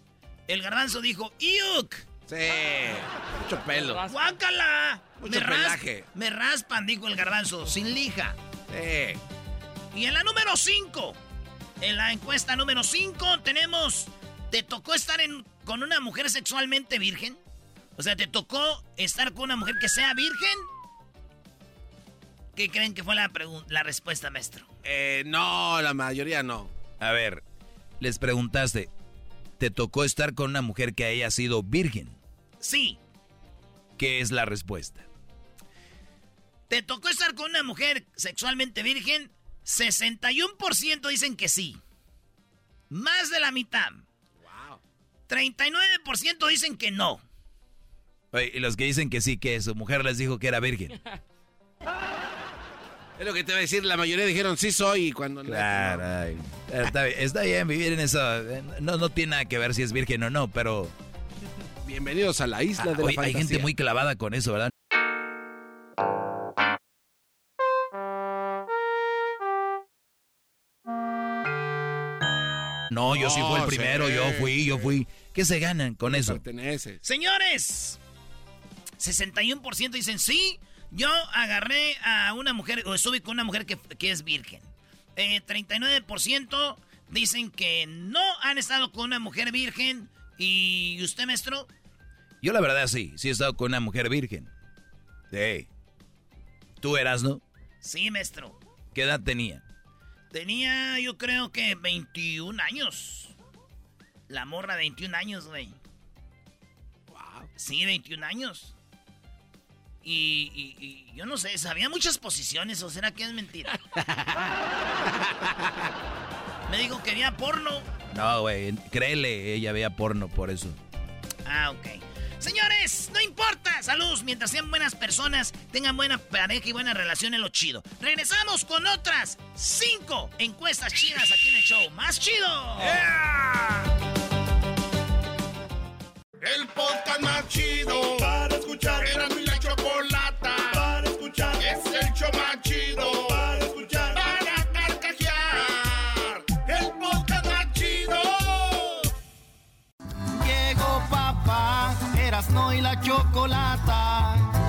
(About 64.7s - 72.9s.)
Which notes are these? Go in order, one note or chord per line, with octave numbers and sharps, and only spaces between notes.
A#3 D#4 F#4 A4
A1 G2
G#2 A3 C#4 D4 C5 D5
C5
G3
A#4
G4
A#3 G4
D3 F6 C7 D#7
D2 D#5 G#6 G7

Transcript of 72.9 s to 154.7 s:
No, yo sí fui el primero, sí. yo fui, yo fui. ¿Qué se ganan con eso? Perteneces. Señores, 61% dicen sí. Yo agarré a una mujer, o estuve con una mujer que, que es virgen. Eh, 39% dicen que no han estado con una mujer virgen. ¿Y usted, maestro? Yo la verdad sí, sí he estado con una mujer virgen. Sí. ¿Tú eras, no? Sí, maestro. ¿Qué edad tenía? Tenía, yo creo que 21 años. La morra, 21 años, güey. Wow. Sí, 21 años. Y, y- y yo no sé, sabía muchas posiciones, o será que es mentira. Me dijo que veía porno. No, güey, créele, ella veía porno por eso. Ah, ok. Señores, no importa. Saludos, mientras sean buenas personas, tengan buena pareja y buena relación en lo chido. Regresamos con otras cinco encuestas chidas aquí en el show. ¡Más chido! El podcast más chido para escuchar. Era mi la chocolata para escuchar. Es el show más papá, Erasno y la chocolata.